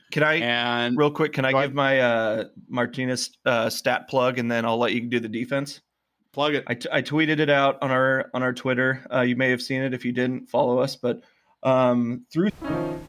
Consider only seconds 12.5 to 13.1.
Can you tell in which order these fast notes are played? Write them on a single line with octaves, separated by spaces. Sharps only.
E4 C#4 D#4 D#3 F3